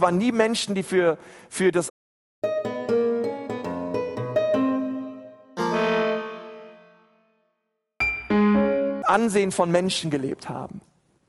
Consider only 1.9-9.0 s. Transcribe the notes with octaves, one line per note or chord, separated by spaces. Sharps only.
D#5
B3
A#3
C#4
B3
F2
B4
B2
D#5
C4
F3 A#3 A5
A3 D#5
D7
G#3
C#4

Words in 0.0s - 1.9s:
waren nie Menschen, die für, für das